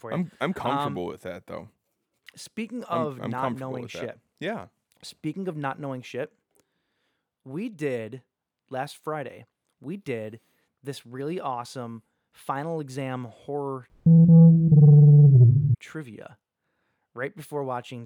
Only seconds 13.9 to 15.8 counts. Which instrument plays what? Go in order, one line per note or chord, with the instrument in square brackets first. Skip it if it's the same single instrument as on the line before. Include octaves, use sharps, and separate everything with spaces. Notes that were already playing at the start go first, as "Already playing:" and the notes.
[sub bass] E3
E3
D3
C#3
B2
A#2